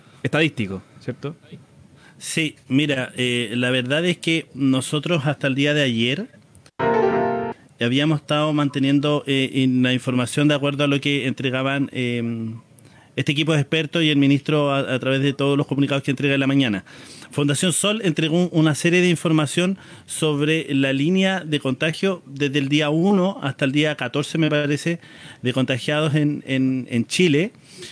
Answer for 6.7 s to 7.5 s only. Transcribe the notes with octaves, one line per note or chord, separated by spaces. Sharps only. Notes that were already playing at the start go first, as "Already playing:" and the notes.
C3 F3 A#3 A#4
A4
G4
C3 F3 A#3 F4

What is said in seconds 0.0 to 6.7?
estadístico, ¿cierto? Sí, mira, eh, la verdad es que nosotros hasta el día de ayer